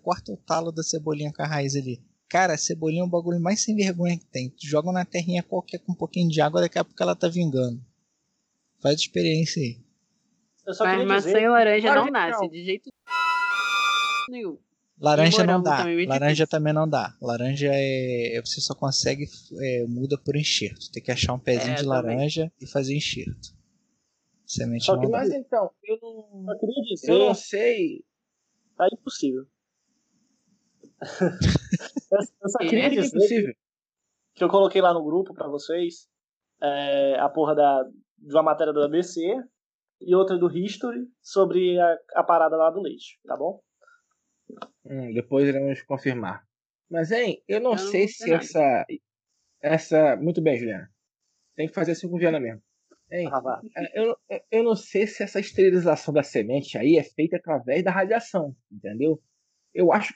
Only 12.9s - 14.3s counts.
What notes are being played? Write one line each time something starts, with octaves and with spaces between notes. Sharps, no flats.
B5 E6 F6
D6 D#6